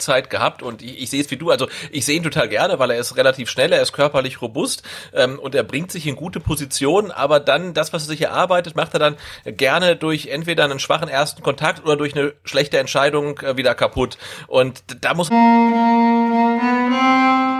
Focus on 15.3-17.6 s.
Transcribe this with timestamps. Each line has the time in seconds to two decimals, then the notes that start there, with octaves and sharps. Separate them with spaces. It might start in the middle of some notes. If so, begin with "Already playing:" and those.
Already playing: A#3
15.71 A#3
16.30 A#3
16.59 B3
16.89 C4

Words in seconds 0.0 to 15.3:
Zeit gehabt und ich, ich sehe es wie du. Also ich sehe ihn total gerne, weil er ist relativ schnell, er ist körperlich robust ähm, und er bringt sich in gute Positionen, aber dann das, was er sich erarbeitet, macht er dann gerne durch entweder einen schwachen ersten Kontakt oder durch eine schlechte Entscheidung äh, wieder kaputt. Und da muss